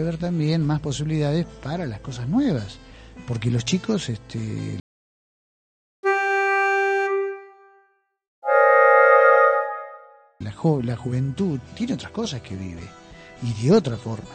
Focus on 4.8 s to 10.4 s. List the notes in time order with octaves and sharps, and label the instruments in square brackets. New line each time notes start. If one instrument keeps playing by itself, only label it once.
[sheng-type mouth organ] G4
[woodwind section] A#4 C5 C#5 D#5 F5 G#5